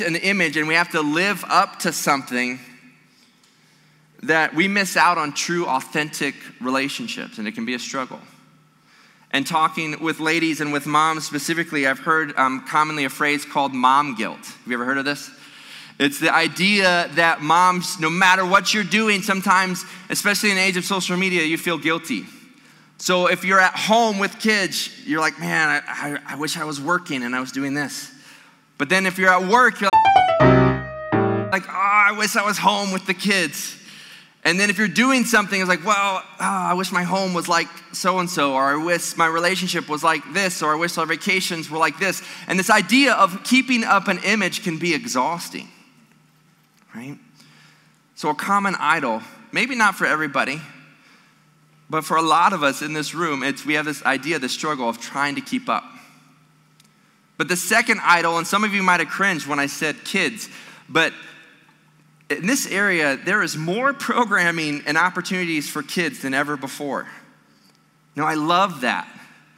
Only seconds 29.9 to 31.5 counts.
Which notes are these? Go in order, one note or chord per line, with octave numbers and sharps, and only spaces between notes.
A5
G5
F#5
E5
C2 C3 F#3 D#5
A2 G3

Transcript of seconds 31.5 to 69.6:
like, oh, I wish I was home with the kids. And then if you're doing something, it's like, well, oh, I wish my home was like so and so, or I wish my relationship was like this, or I wish our vacations were like this. And this idea of keeping up an image can be exhausting, right? So, a common idol, maybe not for everybody, but for a lot of us in this room, it's, we have this idea, this struggle of trying to keep up. But the second idol, and some of you might have cringed when I said kids, but in this area, there is more programming and opportunities for kids than ever before. Know, I love that.